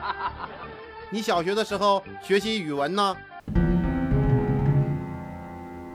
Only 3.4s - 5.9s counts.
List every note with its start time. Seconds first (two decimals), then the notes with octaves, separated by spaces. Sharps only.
3.48 G#3
3.55 E2 F3
3.83 C3 E3
4.11 C3 G#3
4.23 C3
4.29 B2
4.39 E2
4.48 C3
4.59 C3
4.66 F2 D3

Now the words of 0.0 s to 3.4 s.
你小学的时候学习语文呢，